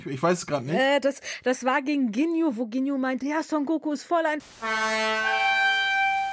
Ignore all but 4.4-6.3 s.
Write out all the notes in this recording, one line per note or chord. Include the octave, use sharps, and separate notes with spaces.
A3
G5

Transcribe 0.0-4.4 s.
ich weiß es gerade nicht. Äh, das, das war gegen Ginyu, wo Ginyu meinte, ja, Son Goku ist voll ein